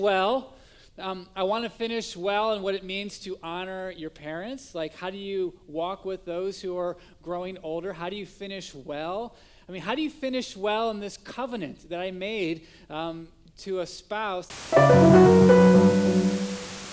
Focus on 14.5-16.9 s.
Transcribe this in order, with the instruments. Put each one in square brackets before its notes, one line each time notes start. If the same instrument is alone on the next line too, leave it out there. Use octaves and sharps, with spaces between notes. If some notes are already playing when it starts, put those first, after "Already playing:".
[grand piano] E5
C#3 D5
F#2 B4
E4
F#2 F#4
F#2 A#4
F#2
B4
F#3
G2 B4
G2
F#3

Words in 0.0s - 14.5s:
well. Um, I want to finish well in what it means to honor your parents. Like, how do you walk with those who are growing older? How do you finish well? I mean, how do you finish well in this covenant that I made um, to a spouse